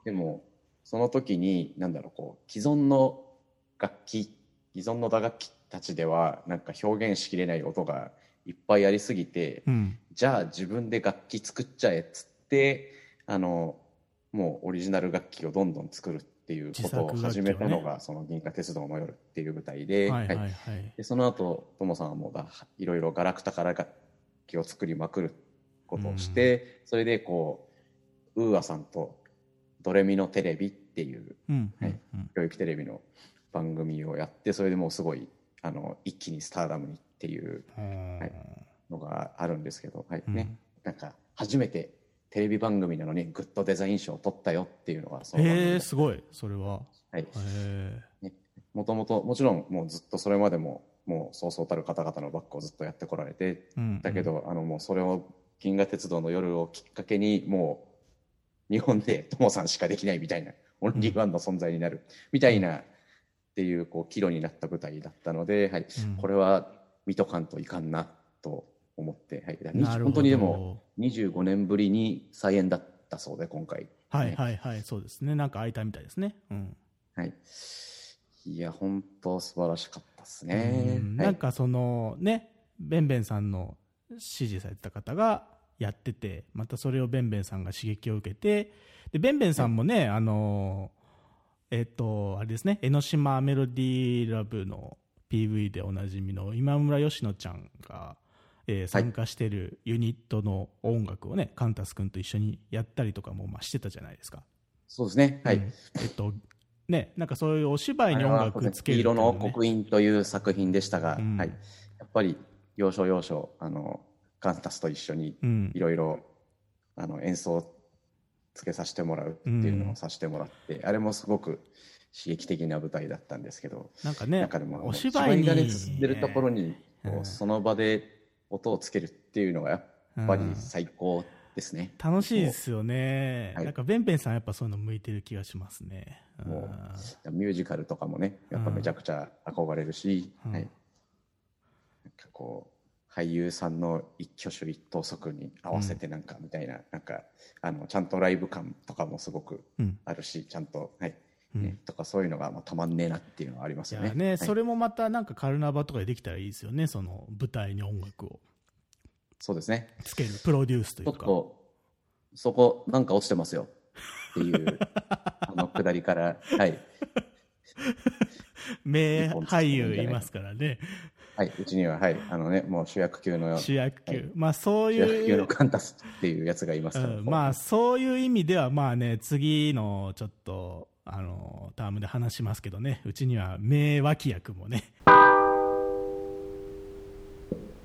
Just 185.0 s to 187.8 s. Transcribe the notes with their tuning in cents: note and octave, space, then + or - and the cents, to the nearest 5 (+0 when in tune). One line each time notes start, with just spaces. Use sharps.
D#4 -20 G4 +10 B4 +0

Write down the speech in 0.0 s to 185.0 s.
でもその時になんだろうこう既存の楽器既存の打楽器たちではなんか表現しきれない音がいっぱいありすぎて、うん。じゃあ自分で楽器作っちゃえっつってあのもうオリジナル楽器をどんどん作るっていうことを始めたのが、その銀河鉄道の夜っていう舞台で、はいはいははいい。でその後ともさんはもうだいろいろガラクタから楽器を作りまくることをして、それでこうウーアさんと「ドレミのテレビ」っていううん。はいうん教育テレビの番組をやってそれでもうすごいあの一気にスターダムにっていううん。はいのがあるんですけど、はいうんね、なんか初めてテレビ番組なのにグッドデザイン賞を取ったよっていうのがそのえ、ですごい。それは。はいへえ。もともともちろんもうずっとそれまでももうそうそうたる方々のバックをずっとやってこられてうん。だけど、あのもうそれを銀河鉄道の夜をきっかけにもう日本でトモさんしかできないみたいなオンリーワンの存在になるみたいなっていうこう岐路になった舞台だったので、はい、うん。これは見とかんといかんなと 思って、はい、本当にでも25年ぶりに再演だったそうで今回、はいはい。はい、そうですね。なんか空いたみたいですね。うん。はい、いや本当素晴らしかったですね、はい。うんなんかそのね、ベンベンさんの指示されてた方がやってて、またそれをベンベンさんが刺激を受けて、で、ベンベンさんもね、あの、えっと、あれですね、江ノ島メロディーラブの PV でおなじみの今村佳乃ちゃんが、えー参加してるユニットの音楽をね、カンタス君と一緒にやったりとかもまあしてたじゃないですか。そうですね。はい、うん。えっと、ね、なんかそういうお芝居に音楽つける黄色のね。刻印という作品でしたが、うん。はい、やっぱり要所要所あのカンタスと一緒にうん。いろいろあの演奏をつけさせてもらうっていうのをさせてもらって、あれもすごく刺激的な舞台だったんですけど、なんかねなんかでもお芝居にがね進んでるところにこううんその場で音をつけるっていうのがやっぱり最高ですね。楽しいですよね、はい。なんかベンベンさんやっぱそういうの向いてる気がしますね。もうミュージカルとかもねやっぱめちゃくちゃ憧れるし、うん。はい、なんかこう俳優さんの一挙手一投足に合わせてなんかみたいな,、なんかあのちゃんとライブ感とかもすごくうん。あるしちゃんと、はい。うん。ね、とかそういうのがまあたまんねえなっていうのはありますよね。ね、はい。それもまたなんかカルナバとかでできたらいいですよね、その舞台に音楽を。そうですね。つける、プロデュースというか。そこなんか落ちてますよ。っていうあのくだりから、はい名俳優い。ますからね、はい、うちには、はい、あのね、もう主役級の主役級、はい。まあそう主役級いう、のカンタスっていうやつがいますから、うん、まあそういう意味では、まあね、次のちょっと、あのタームで話しますけどね、うちには名脇役もね、